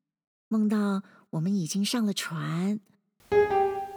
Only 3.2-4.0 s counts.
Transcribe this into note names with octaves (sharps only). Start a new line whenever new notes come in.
G#4
G4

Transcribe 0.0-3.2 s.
梦到我们已经上了船，